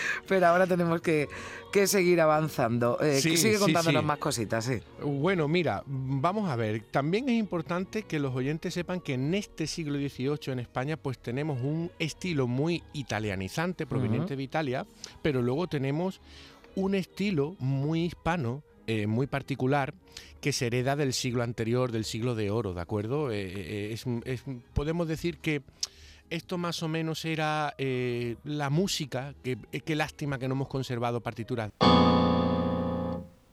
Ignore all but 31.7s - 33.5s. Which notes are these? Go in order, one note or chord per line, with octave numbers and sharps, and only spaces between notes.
A#1 F2 G#3 B3 C#6